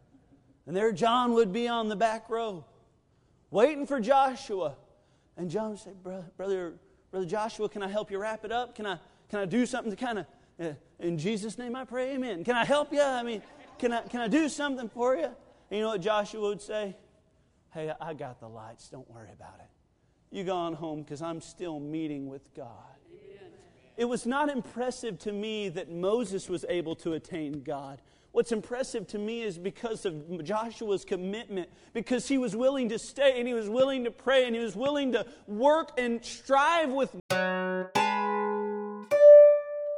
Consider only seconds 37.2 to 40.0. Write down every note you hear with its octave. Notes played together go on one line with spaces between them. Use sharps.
F#3
G#3 B4 A5
D5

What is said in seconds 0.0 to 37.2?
And there John would be on the back row, waiting for Joshua. And John would say, Brother, brother, brother Joshua, can I help you wrap it up? Can I, can I do something to kind of, uh, in Jesus' name I pray, amen. Can I help you? I mean, can I, can I do something for you? And you know what Joshua would say? Hey, I got the lights. Don't worry about it. You go on home because I'm still meeting with God. It was not impressive to me that Moses was able to attain God. What's impressive to me is because of Joshua's commitment, because he was willing to stay and he was willing to pray and he was willing to work and strive with